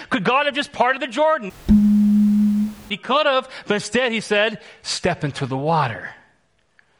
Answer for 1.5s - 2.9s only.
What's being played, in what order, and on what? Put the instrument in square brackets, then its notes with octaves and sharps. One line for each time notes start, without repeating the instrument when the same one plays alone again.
[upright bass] G#3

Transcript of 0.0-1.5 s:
could God have just parted the Jordan?